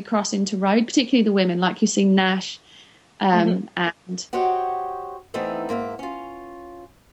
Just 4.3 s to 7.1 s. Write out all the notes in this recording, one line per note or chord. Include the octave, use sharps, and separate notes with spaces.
F#4 G4 C5 C#5 D#5 F#5
E3 A3 B3 C4 D#4 E4
G#2 A#3 A#4 E5
C#4 F4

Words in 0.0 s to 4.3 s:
cross into road, particularly the women, like you see Nash um, and